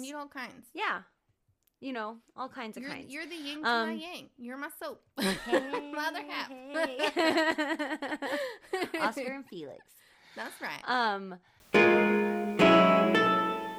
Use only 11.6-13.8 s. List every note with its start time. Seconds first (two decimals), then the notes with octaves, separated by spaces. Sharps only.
11.74 G#3 F4 A#4
12.59 F#3 G#3 C#4 E4
13.15 A4